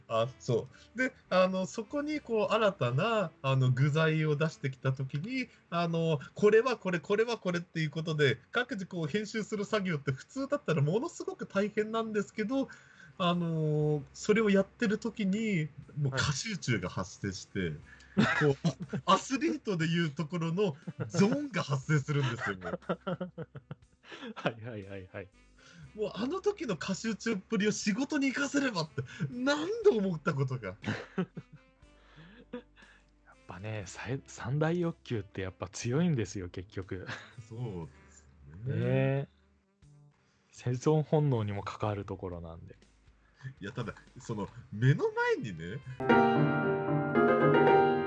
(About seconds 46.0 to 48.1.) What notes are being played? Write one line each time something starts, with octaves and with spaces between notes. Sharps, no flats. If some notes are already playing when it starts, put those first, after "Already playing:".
Already playing: C3
A#3 G4 A#4
D3
G3
D3
A#3 F4 G#4
G#4 C5
D3 G#4 C5
G4 A#4
G3 G4 A#4